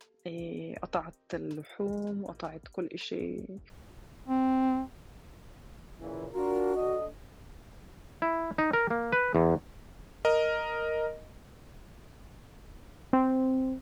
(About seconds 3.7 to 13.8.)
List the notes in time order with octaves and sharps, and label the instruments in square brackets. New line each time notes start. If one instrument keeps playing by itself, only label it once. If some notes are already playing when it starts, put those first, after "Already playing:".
[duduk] C4
[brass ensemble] A#2 C#3 E3
[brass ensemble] D4 F4 A#4 [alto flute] F#4
[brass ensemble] D3 D#5
[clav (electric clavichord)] E4
D#4
A#4
A#3
B4
E2
[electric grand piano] A#4 D#5
[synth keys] C4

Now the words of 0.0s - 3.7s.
إيه قطعت اللحوم وقطعت كل إشي